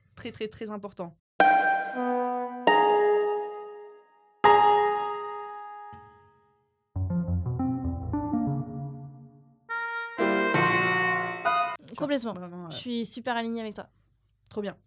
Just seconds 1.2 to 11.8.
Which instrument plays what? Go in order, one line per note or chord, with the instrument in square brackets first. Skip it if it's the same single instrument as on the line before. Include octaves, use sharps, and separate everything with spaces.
[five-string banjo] G5
[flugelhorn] B3
[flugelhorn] G#4 [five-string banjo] A#5
[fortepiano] G#4 A#5
[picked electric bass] F#2
F3
F2
B2
C4
E2
A1
D4
A#3
C#3
[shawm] A#4
[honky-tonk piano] G3 A#3 E4 [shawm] C5
[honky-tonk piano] A#1 C6 [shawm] F#4
[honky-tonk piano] F5 B5 F#6 [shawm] D#6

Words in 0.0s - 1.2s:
très, très, très importants.